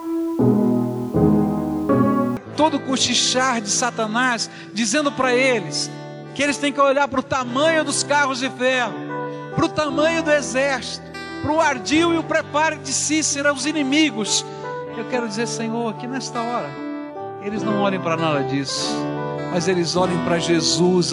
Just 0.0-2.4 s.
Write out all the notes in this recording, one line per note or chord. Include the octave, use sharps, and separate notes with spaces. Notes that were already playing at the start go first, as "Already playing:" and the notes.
Already playing: E4
B2 G#3
E2 D#3 G#3
B2 G#3 C#4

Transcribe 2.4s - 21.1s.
todo cochichar de Satanás, dizendo para eles que eles têm que olhar para o tamanho dos carros de ferro, para o tamanho do exército, para o ardil e o preparo de Cícera, os inimigos. Eu quero dizer, Senhor, que nesta hora eles não olhem para nada disso, mas eles olhem para Jesus,